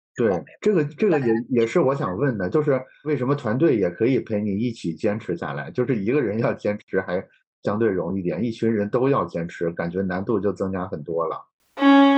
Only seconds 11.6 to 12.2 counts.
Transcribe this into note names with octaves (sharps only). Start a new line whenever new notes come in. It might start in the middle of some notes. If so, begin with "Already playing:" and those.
C#4